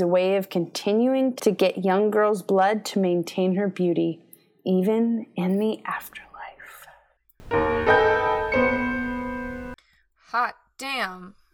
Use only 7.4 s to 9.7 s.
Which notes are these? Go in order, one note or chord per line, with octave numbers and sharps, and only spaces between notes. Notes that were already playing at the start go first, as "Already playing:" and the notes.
D#2 A#4
A4 B4 D#5 G5 G#5 G6
B3 C5 C#7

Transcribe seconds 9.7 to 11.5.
Hot damn.